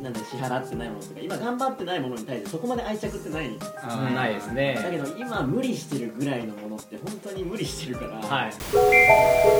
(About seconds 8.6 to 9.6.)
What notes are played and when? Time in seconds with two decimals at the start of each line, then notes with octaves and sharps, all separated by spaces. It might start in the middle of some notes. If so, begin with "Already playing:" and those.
8.73 G#4 B4 F#5
8.92 C7 D7
9.08 D#5 E5 A5
9.44 G#4 A4 B4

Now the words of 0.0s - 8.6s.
なんで支払ってないものとか今頑張ってないものに対してそこまで愛着ってない。んですよあーないですね。だけど今無理してるぐらいのものって本当に無理してるから、はい。